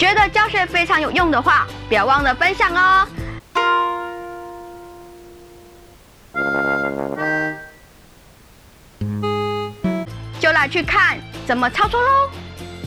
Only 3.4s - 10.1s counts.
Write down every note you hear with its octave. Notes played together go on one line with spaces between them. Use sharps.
F4 A#4
C#2 F5
D#3 G4
G#2
G#4
F#3 E4